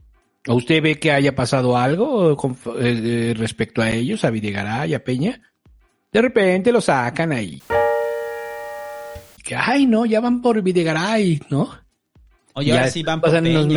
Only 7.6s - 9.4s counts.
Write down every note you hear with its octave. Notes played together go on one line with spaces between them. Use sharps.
A#4 D5 G#5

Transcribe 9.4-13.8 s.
Que, ay, no, ya van por Videgaray, ¿no? Oye, ahora ya sí van por Pasan unos Peña.